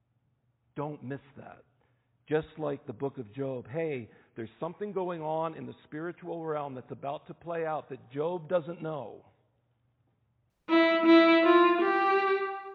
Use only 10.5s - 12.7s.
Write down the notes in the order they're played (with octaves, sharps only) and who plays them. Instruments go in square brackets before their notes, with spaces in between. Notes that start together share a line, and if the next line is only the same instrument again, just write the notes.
[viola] E4
E4
F4
G4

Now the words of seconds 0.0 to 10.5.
Don't miss that. Just like the book of Job, hey, there's something going on in the spiritual realm that's about to play out that Job doesn't know.